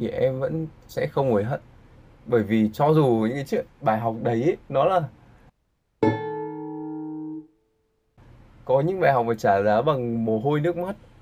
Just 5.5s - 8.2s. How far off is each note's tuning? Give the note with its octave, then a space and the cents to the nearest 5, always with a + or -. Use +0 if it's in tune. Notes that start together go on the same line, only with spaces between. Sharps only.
D#3 +0 A4 -20 G#5 -5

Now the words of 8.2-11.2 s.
có những bài học phải trả giá bằng mồ hôi nước mắt